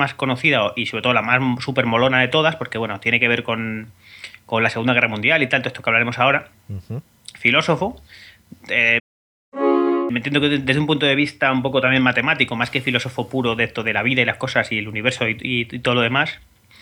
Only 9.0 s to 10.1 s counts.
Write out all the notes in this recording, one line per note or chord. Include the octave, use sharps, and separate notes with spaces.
C#4 F4 G#4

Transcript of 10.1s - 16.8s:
me entiendo que desde un punto de vista un poco también matemático, más que filósofo puro de esto de la vida y las cosas y el universo y, y- y todo lo demás.